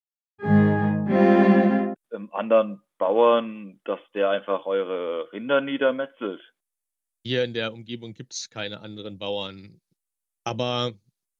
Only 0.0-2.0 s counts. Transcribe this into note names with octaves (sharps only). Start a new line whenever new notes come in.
G#2 D#3 G#4
G3 G#3 C4 F4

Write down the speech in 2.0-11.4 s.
einem anderen Bauern, dass der einfach eure Rinder niedermetzelt? Hier in der Umgebung gibt es keine anderen Bauern. Aber